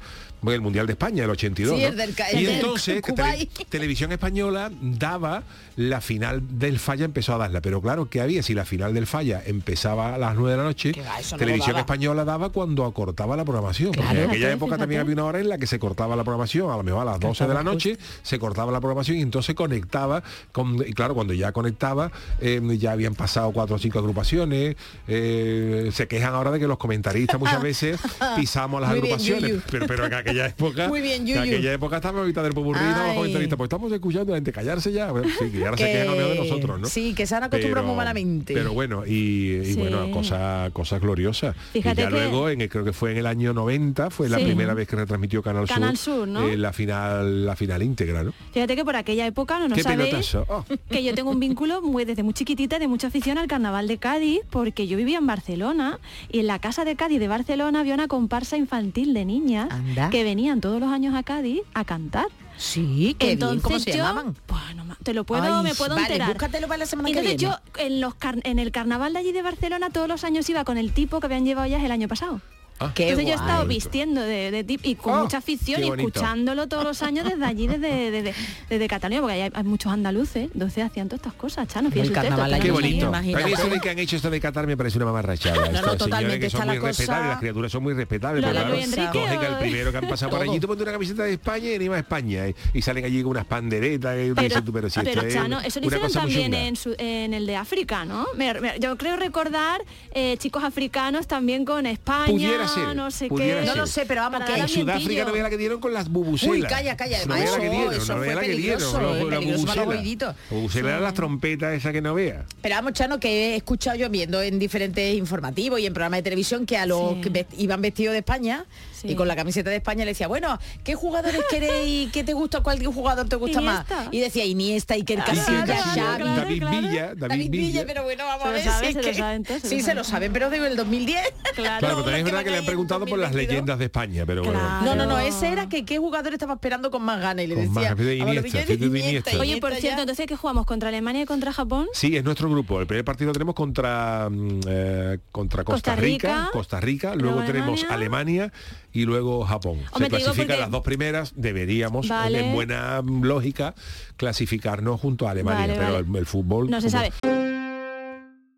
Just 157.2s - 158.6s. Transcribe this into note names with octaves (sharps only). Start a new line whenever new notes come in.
C4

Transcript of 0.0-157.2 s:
el Mundial de España, el 82. Sí, ¿no? el del ca- y entonces tele- Televisión Española daba la final del Falla, empezó a darla, pero claro, que había? Si la final del Falla empezaba a las 9 de la noche, va, no Televisión. Española daba cuando acortaba la programación. porque en aquella época fíjate. también había una hora en la que se cortaba la programación, a lo mejor a las 12 de la noche, se cortaba la programación y entonces conectaba, con, y claro, cuando ya conectaba, eh, ya habían pasado cuatro o cinco agrupaciones, eh, se quejan ahora de que los comentaristas muchas veces pisamos las Muy bien, agrupaciones, pero, pero en aquella época, Muy bien, en Yuyu. aquella época estaba a mitad del popurrí, no, los comentaristas, pues estamos escuchando a la gente callarse ya, Bueno, sí, que ahora se Que- quejan lo mejor de nosotros, ¿no? sí, que se han acostumbrado muy malamente. Pero bueno, y, y Sí. bueno, cosas cosas gloriosas. Fíjate y ya que- luego, en el- creo que fue en el año 90, fue la primera vez que retransmitió Canal, Canal Sur, ¿no? eh, la final la final íntegra, ¿no? Fíjate que por aquella época no nos sabéis. Oh. que yo tengo un vínculo muy desde muy chiquitita de mucha afición al carnaval de Cádiz porque yo vivía en Barcelona y en la casa de Cádiz de Barcelona había una comparsa infantil de niñas Anda. que venían todos los años a Cádiz a cantar. Sí, bien, Entonces ¿cómo se yo, llamaban? no ma- te lo puedo, Ay, me puedo vale, enterar. búscatelo para la semana que Entonces viene. yo en los car- en el carnaval de allí de Barcelona todos los años iba con el tipo que habían llevado ya el año pasado. Ah, Qué Entonces yo he guay. estado vistiendo de, de tip y con Oh, mucha afición y escuchándolo todos los años desde allí, desde, desde, desde Cataluña, porque ahí hay, hay muchos andaluces, entonces hacían todas estas cosas, Chano, fíjate El usted, carnaval todas allí Qué Imagínate. bonito. A mí Imagínate. eso de que han hecho esto de Qatar me parece una mamarrachada. No, no, señores totalmente que son muy la cosa- respetables, las criaturas son muy respetables, Lo pero claro, cogen o- al primero que han pasado por allí, tú pones una camiseta de España y ni más España y, y salen allí con unas panderetas y Pero, tú, pero si pero, Chano, eso lo hicieron cosa también en, su- en el de África, ¿no? Yo creo recordar eh, chicos africanos también con España, ser, no sé pudiera qué. ser. No lo sé, pero vamos, que En. Sudáfrica no vea la que dieron con las bubuselas. Uy, calla, calla, No vea la que eso- dieron, eso no vea fue la que dieron. eh, la peligroso para los bubusela. eran las trompetas esa que no vea. Pero vamos, Chano, que he escuchado yo viendo en diferentes informativos y en programas de televisión que a los Sí. que iban vestidos de España Sí. y con la camiseta de España le decía, bueno, ¿qué jugadores queréis? ¿Qué te gusta? ¿Cuál jugador te gusta Iniesta. más? Y decía Iniesta, Iker Claro, Casillas, claro, Xavi. claro. David Villa, David, Villa. pero bueno, vamos Se a lo ver saben, si se lo que- saben todos, se Sí, lo se saben. lo saben, pero desde el 2010. Claro. Claro, pero también es verdad que le han preguntado por las 2022. leyendas de España, pero bueno. No, no, no, ese era que qué jugador estaba esperando con más ganas y le decía. Oye, por cierto, entonces que jugamos contra Alemania y contra Japón. Sí, es nuestro grupo. El primer partido lo tenemos contra mm, eh, contra Costa, Costa Rica, Rica, Costa Rica, luego luego tenemos Alemania. Y luego Japón. Se clasifican porque- las dos primeras, deberíamos en- Vale. en buena lógica clasificarnos junto a Alemania, Vale, pero vale. El, el fútbol No se sabe.